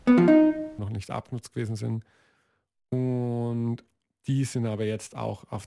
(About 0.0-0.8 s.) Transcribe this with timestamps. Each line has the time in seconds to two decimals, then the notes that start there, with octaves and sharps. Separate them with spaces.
0.07 B3
0.18 F3
0.28 D#4